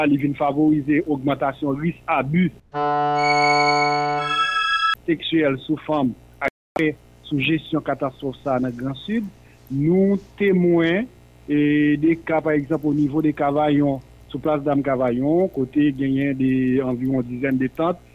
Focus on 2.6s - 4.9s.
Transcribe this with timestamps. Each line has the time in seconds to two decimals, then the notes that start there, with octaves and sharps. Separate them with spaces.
2.74 D3
3.13 C#7
4.14 E6 G#6